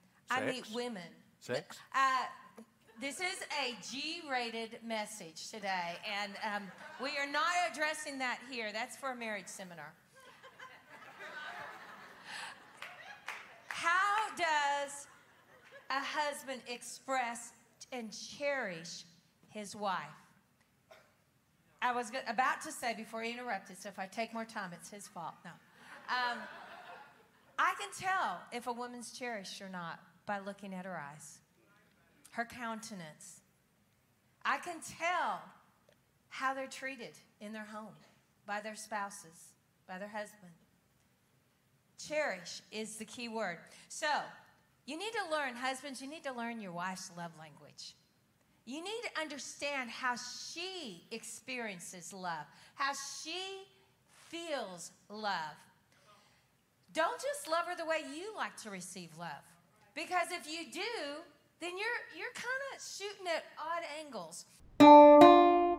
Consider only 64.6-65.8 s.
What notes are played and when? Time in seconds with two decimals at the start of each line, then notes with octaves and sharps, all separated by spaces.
64.80 D4
65.21 F4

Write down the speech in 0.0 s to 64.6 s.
Sex? I meet women. Sex? Uh, this is a G rated message today, and um, we are not addressing that here. That's for a marriage seminar. How does a husband express and cherish his wife. I was about to say before he interrupted, so if I take more time, it's his fault. No. Um, I can tell if a woman's cherished or not by looking at her eyes. her countenance. I can tell how they're treated in their home by their spouses, by their husband. Cherish is the key word. So, you need to learn, husbands, you need to learn your wife's love language. You need to understand how she experiences love, how she feels love. Don't just love her the way you like to receive love. Because if you do, then you're, you're kind of shooting at odd angles.